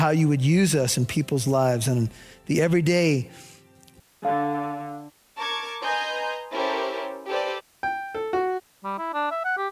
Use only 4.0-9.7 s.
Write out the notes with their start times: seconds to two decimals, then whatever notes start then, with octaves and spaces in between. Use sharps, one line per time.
4.25 D3 F5
5.37 A#4 A5 C#6 D6 G#6
5.83 B4 D#5 G#5 A#5 C6 G6
6.52 C#4 E4 G4 A4 A#4 C5
7.28 G4 A4 B4 C5 D5
7.83 G5
8.15 A4
8.33 F#4
8.84 G3
8.98 E4
9.13 D4
9.31 E5
9.45 F#5
9.57 G4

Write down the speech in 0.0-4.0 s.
how you would use us in people's lives and the everyday